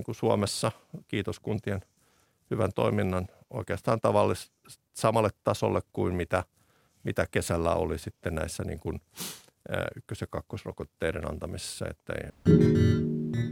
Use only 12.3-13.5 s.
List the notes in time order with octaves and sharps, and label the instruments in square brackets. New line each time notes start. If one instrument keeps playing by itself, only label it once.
[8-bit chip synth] F#2 A#2 [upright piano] D#3 F#3 A#3 D#4 G#4
[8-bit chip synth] G#2 B2
F#2 A#2
A#2